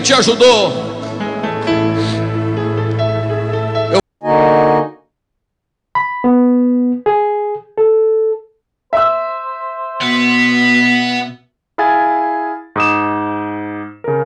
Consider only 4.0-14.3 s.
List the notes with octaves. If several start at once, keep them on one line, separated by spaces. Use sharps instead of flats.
D3 A#3 D#4 F#4 D#5 G#5
B5
B3
G#4
A4
C5 E5 E6
B2 B3
E4 G#4 F5 G#5 A6
G#2 D#6 E7
C#3 A#4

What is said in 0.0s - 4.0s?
te ajudou? Eu